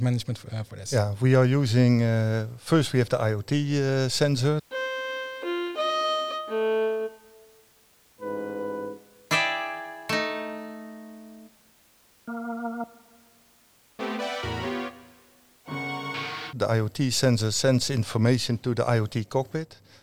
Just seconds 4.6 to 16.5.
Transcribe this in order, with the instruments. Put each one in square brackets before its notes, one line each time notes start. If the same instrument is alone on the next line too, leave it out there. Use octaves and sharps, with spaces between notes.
[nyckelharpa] C5
F4
D#5
A3
[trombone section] A1 G#2 B4
[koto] E4 G#4 D5 E5 G5
A3 D#4
[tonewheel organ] A#3
[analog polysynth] A3 B3 C4 G4
B4 D5 E5 F#5 G5
E2 A2 F#4 A#4 B5
B3 F4 G4 C#5
[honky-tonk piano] G1 C#3 [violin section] A#4 F#5 C#6
[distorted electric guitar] A2 D#3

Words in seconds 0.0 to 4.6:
management for, uh, for this. Yeah, we are using, uh, first we have the IoT uh, sensor.